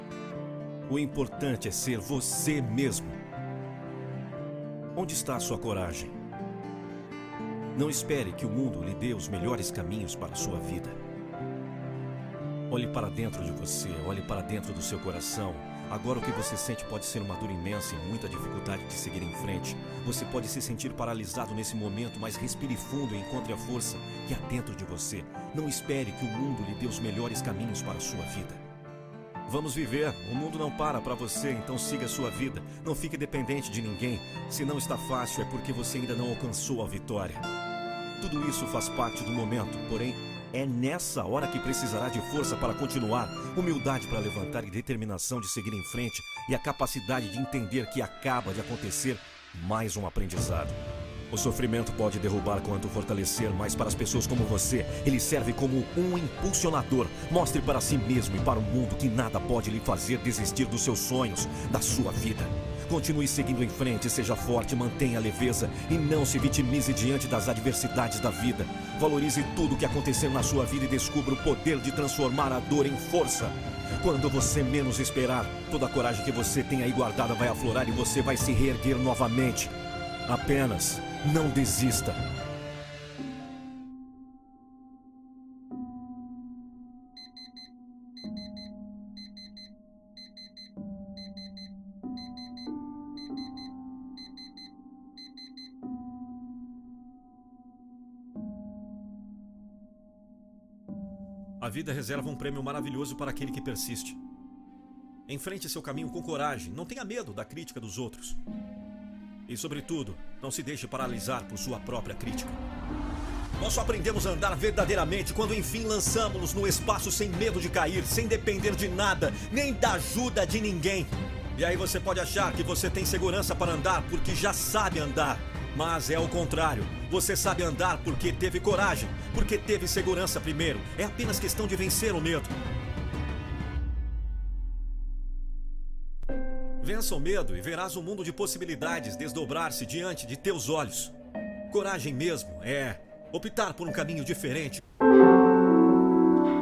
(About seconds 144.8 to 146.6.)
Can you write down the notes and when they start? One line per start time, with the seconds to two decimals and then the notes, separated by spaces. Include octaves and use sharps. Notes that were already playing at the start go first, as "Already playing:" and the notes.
145.00 C4 A4
145.10 G4
145.20 F#3 F#4 A4
145.44 C4
145.67 E4
145.89 F#3
146.11 E4
146.32 D4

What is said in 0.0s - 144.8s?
O importante é ser você mesmo. Onde está a sua coragem? Não espere que o mundo lhe dê os melhores caminhos para a sua vida. Olhe para dentro de você, olhe para dentro do seu coração Agora o que você sente pode ser uma dor imensa e muita dificuldade de seguir em frente. Você pode se sentir paralisado nesse momento, mas respire fundo e encontre a força que há dentro de você. Não espere que o mundo lhe dê os melhores caminhos para a sua vida. Vamos viver. O mundo não para para você, então siga a sua vida. Não fique dependente de ninguém. Se não está fácil, é porque você ainda não alcançou a vitória. Tudo isso faz parte do momento, porém, é nessa hora que precisará de força para continuar, humildade para levantar e determinação de seguir em frente e a capacidade de entender que acaba de acontecer mais um aprendizado. O sofrimento pode derrubar quanto fortalecer, mas para as pessoas como você, ele serve como um impulsionador. Mostre para si mesmo e para o mundo que nada pode lhe fazer desistir dos seus sonhos, da sua vida. Continue seguindo em frente, seja forte, mantenha a leveza e não se vitimize diante das adversidades da vida. Valorize tudo o que aconteceu na sua vida e descubra o poder de transformar a dor em força. Quando você menos esperar, toda a coragem que você tem aí guardada vai aflorar e você vai se reerguer novamente. Apenas não desista. A vida reserva um prêmio maravilhoso para aquele que persiste. Enfrente seu caminho com coragem, não tenha medo da crítica dos outros. E, sobretudo, não se deixe paralisar por sua própria crítica. Nós só aprendemos a andar verdadeiramente quando enfim lançamos-nos no espaço sem medo de cair, sem depender de nada, nem da ajuda de ninguém. E aí você pode achar que você tem segurança para andar porque já sabe andar. Mas é o contrário. Você sabe andar porque teve coragem, porque teve segurança primeiro. É apenas questão de vencer o medo. Vença o medo e verás um mundo de possibilidades desdobrar-se diante de teus olhos. Coragem mesmo é optar por um caminho diferente,